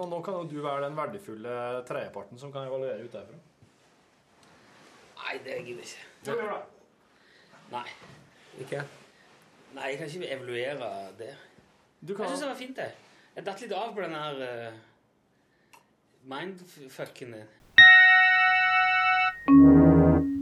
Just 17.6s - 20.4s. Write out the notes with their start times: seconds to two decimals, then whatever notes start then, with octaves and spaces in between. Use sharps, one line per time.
17.78 F#5 E6 A#6
19.48 E2 D#3 C#4